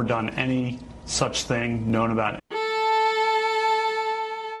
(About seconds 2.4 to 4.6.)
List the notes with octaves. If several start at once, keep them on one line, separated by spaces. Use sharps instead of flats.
A4 A5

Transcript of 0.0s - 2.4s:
done any such thing, known about